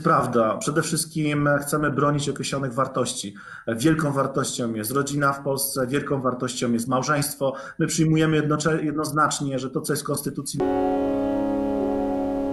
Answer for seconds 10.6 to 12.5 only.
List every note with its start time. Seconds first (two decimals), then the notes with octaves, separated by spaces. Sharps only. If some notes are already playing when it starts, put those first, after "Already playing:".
Already playing: G#2 G#3 C#4 F#4
11.06 D#4
11.79 F#4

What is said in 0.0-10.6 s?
prawda. Przede wszystkim chcemy bronić określonych wartości. Wielką wartością jest rodzina w Polsce, wielką wartością jest małżeństwo. My przyjmujemy jednoznacznie, że to, co jest w Konstytucji